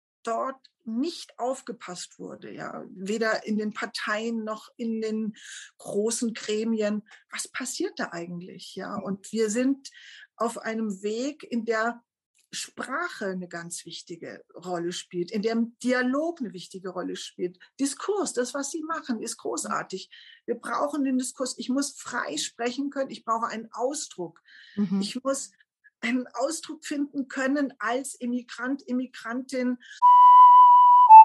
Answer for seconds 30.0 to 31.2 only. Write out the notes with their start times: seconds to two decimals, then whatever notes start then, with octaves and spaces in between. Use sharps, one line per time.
30.02 B5
31.09 A5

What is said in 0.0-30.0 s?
dort nicht aufgepasst wurde, ja, weder in den Parteien noch in den großen Gremien. Was passiert da eigentlich, ja? Und wir sind auf einem Weg, in der Sprache eine ganz wichtige Rolle spielt, in dem Dialog eine wichtige Rolle spielt. Diskurs, das, was Sie machen, ist großartig. Wir brauchen den Diskurs. Ich muss frei sprechen können. Ich brauche einen Ausdruck. Mhm. Ich muss einen Ausdruck finden können als Immigrant, Immigrantin,